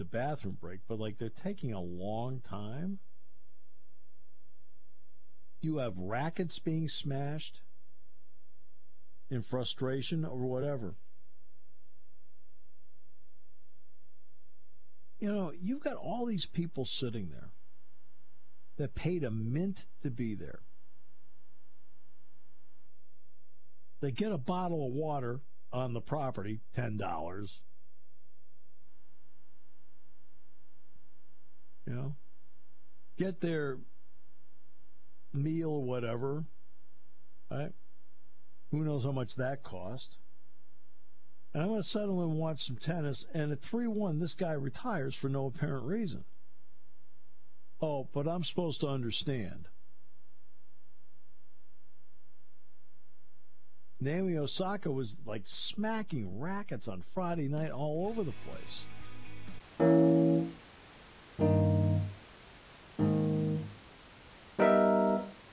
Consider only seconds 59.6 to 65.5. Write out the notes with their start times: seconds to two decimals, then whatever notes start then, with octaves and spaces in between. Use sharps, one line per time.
59.80 E3 A#3 C#4
61.39 G2 D#3 A#3 D#4
62.99 G#2 D#3 A#3
64.59 G3 B3 D#4 A#4 E5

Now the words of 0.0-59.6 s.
the bathroom break, but like they're taking a long time you have rackets being smashed in frustration or whatever. You know, you've got all these people sitting there that paid a mint to be there. They get a bottle of water on the property, $10. You know, get their meal whatever. Right? Who knows how much that cost? And I'm going to settle and watch some tennis. And at 3 1, this guy retires for no apparent reason. Oh, but I'm supposed to understand. Naomi Osaka was like smacking rackets on Friday night all over the place.